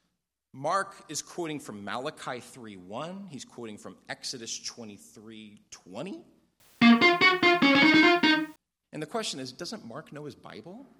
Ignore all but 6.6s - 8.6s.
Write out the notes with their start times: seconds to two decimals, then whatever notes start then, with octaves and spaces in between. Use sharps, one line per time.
6.82 A#3
7.02 F4
7.22 F#4
7.43 F4
7.63 C#4
7.75 C#4
7.83 D#4
7.94 D#4
8.03 F4
8.24 D#4